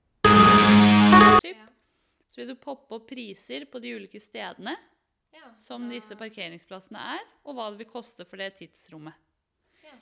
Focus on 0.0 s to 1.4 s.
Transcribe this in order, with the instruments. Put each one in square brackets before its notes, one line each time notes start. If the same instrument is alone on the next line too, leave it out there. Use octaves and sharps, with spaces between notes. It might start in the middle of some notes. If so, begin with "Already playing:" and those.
[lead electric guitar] G#2 [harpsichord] G#4
[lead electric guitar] F#2
G#2
G#2
[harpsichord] F#4
G#4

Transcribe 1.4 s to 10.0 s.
Typ. Ja. Så vil du poppe opp priser på de ulike stedene Ja, som da- disse parkeringsplassene er, og hva det vil koste for det tidsrommet. Ja.